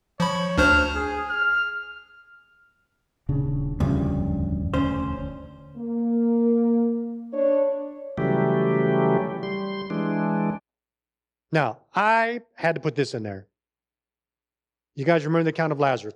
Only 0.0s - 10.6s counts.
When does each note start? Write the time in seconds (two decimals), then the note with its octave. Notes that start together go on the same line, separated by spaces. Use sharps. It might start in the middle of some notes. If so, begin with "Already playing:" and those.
0.20 F3 C#5 B5
0.58 D2 D4 C5 F6
0.96 G#4
1.30 F6
3.29 D#1 C#3 D4
3.80 E1 D2 G2 C#3 F3
4.74 D2 C#4 C5
5.77 A#3
7.33 D4 C#5
8.18 C#3 E3 F#3 G3 A3 G4
9.43 G3 C6
9.90 E3 G#3 D4